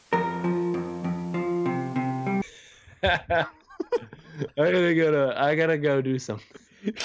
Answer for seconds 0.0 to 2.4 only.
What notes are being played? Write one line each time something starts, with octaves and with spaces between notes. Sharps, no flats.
F2 A#4
F3
F2
F2
F3
C3
C3
G3